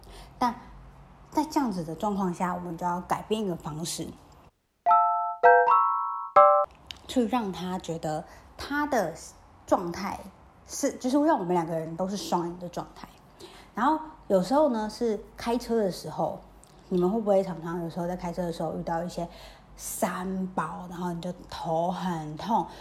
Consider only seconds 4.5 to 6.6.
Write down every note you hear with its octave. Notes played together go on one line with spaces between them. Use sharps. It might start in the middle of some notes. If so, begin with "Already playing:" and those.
F5 A5 E6
B4 F5 G#5 A#5 G6
A#5 B5 C#6 E6
D5 G5 C6 D6 E6